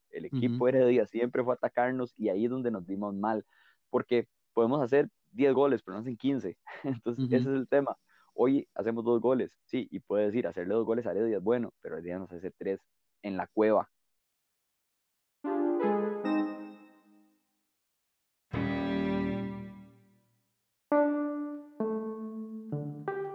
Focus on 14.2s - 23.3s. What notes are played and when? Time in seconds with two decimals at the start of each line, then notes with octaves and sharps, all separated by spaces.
15.44 D4 F4 G4 G#4
15.79 G#3 G#4 A4 B4
16.24 G#3 C4 D#4 A#6 E7
18.53 D#1 D#2 A#2 G3 C#4
20.92 D4
21.80 A3
22.72 D3
23.08 G4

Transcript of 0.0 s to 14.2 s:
El equipo Heredia siempre fue a atacarnos y ahí es donde nos dimos mal. Porque podemos hacer 10 goles, pero no hacen 15. Entonces, ese es el tema Hoy hacemos dos goles, sí, y puede decir, hacerle dos goles a Heredia es bueno, pero día nos hace tres en la cueva.